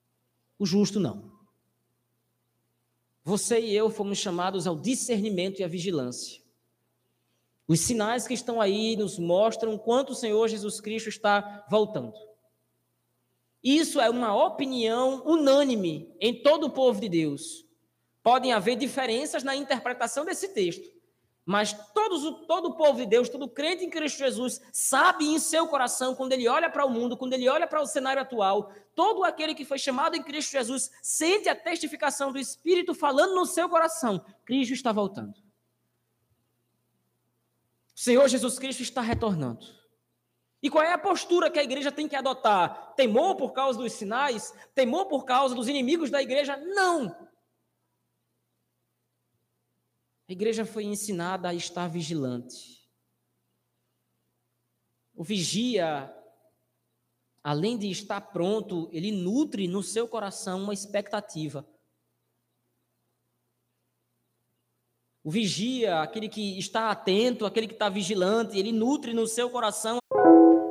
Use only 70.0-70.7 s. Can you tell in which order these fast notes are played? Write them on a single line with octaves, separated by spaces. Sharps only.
C5 G#4 F#5 B4 E4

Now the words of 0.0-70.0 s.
O justo não. Você e eu fomos chamados ao discernimento e à vigilância. Os sinais que estão aí nos mostram quanto o Senhor Jesus Cristo está voltando. Isso é uma opinião unânime em todo o povo de Deus. Podem haver diferenças na interpretação desse texto, mas todos, todo o povo de Deus, todo crente em Cristo Jesus, sabe em seu coração, quando ele olha para o mundo, quando ele olha para o cenário atual, todo aquele que foi chamado em Cristo Jesus sente a testificação do Espírito falando no seu coração: Cristo está voltando. O Senhor Jesus Cristo está retornando. E qual é a postura que a igreja tem que adotar? Temor por causa dos sinais? Temor por causa dos inimigos da igreja? Não! A igreja foi ensinada a estar vigilante. O vigia, além de estar pronto, ele nutre no seu coração uma expectativa. O vigia, aquele que está atento, aquele que está vigilante, ele nutre no seu coração